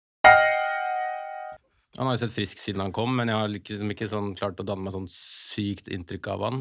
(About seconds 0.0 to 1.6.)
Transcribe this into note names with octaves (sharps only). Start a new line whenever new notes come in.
D#5 F#5 G5 F6 A#6 C7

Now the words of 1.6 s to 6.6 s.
Han har jo sett frisk siden han kom, men jeg har liksom ikke sånn klart å danne meg sånn sykt inntrykk av han.